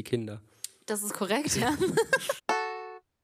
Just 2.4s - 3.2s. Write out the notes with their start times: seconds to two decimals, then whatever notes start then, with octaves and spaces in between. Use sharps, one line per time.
2.49 F#4 A4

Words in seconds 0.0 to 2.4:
Kinder. Das ist korrekt, ja.